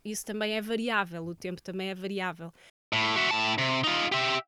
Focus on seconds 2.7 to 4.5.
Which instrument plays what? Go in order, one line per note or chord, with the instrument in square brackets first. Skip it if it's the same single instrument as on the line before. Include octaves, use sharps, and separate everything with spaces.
[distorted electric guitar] A2
F#4 E5
A2 A5
C3
D#4 F4
G4 E5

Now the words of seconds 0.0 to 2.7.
isso também é variável, o tempo também é variável.